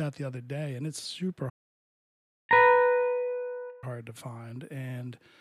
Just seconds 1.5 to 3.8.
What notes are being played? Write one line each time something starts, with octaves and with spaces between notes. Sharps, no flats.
B4 A#5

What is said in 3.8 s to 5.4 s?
hard to find and